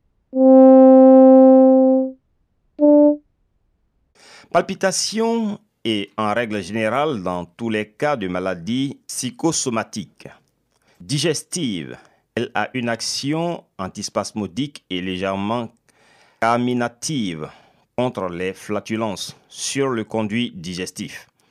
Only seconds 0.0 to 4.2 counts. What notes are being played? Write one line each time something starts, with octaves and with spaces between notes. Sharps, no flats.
C4
D4